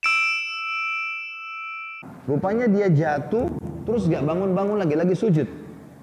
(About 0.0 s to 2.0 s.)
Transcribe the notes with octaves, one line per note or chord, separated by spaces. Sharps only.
E6 D7 E7